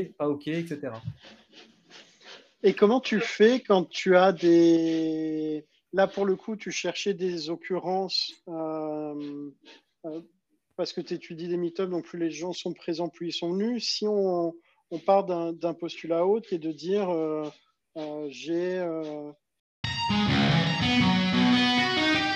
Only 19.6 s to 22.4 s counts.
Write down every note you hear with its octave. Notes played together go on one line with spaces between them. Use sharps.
A#5
G#3
C#2
E3
A#5
B3
F#3
B2
B3
F#4
D#4
G4